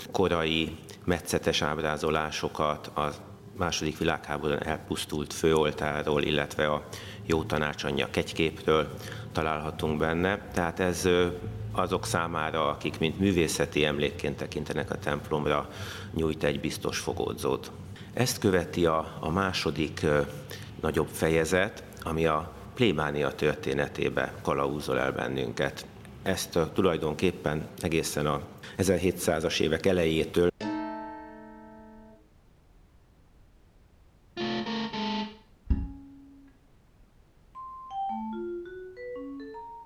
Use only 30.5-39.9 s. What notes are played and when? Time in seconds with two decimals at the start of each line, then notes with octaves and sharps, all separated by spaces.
30.61 A3 D#4
34.37 A3 F4
34.66 A3 A#4
34.93 G#3 A4
35.70 C#4
37.55 C6
37.91 G5
38.09 A3
38.33 F4
38.66 F#4
38.97 B4
39.16 C#4
39.40 A4
39.54 A#5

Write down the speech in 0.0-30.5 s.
korai metszetes ábrázolásokat, a második világháborúban elpusztult főoltáról, illetve a jó tanácsanyja kegyképről találhatunk benne. Tehát ez azok számára, akik mint művészeti emlékként tekintenek a templomra, nyújt egy biztos fogódzót. Ezt követi a, a második nagyobb fejezet, ami a plébánia történetébe kalauzol el bennünket. Ezt tulajdonképpen egészen a 1700-as évek elejétől,